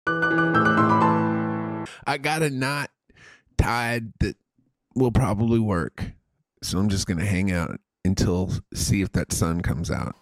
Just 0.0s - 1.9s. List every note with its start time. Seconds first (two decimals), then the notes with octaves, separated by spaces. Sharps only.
0.07 E3 D6 F#6
0.22 D6 F#6
0.31 E3
0.38 D6 F#6
0.54 A2 E6 G6
0.65 D6 F#6
0.77 A2 C6 E6
0.89 B5 D6
1.01 E3 A5 C6